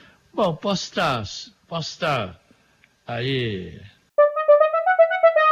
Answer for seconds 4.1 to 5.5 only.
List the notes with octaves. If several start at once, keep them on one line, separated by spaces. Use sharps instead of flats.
D5
D#5
D5
D#5
E5
F#5
E5
F#5
E5
D#5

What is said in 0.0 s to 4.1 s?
Bom, posso estar, posso estar aí,